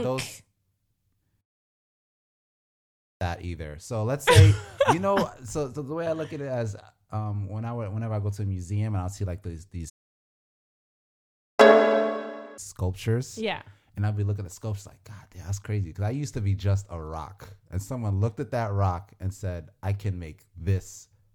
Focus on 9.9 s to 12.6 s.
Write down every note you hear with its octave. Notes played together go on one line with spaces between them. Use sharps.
A3 D4 C#5